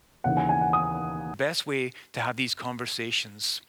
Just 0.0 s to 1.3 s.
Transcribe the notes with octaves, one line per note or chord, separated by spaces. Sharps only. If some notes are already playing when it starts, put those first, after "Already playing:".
D#2 C#3 E3 F#5
G#5
G#5
F#5
D#6